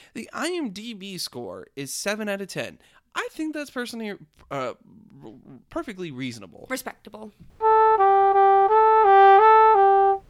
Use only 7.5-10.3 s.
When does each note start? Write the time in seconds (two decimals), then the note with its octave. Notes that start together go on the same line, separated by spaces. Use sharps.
7.62 A4
7.98 G4
8.34 G4
8.69 A4
9.05 G4
9.39 A4
9.75 G4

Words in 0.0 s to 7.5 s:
The IMDb score is seven out of ten. I think that's personally uh, perfectly reasonable, Respectable.